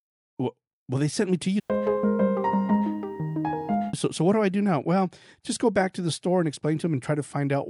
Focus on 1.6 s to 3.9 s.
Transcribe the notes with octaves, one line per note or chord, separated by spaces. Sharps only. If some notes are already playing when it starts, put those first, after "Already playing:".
G#3 C5
G#4 C5
G#3 A#4
G3 C5
G4
A#5
G3
G#3 A#5
D#4
G4
D#3
D#4
G#5
A#4
G#3 F5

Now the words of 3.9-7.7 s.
So so what do I do now? Well, just go back to the store and explain to them and try to find out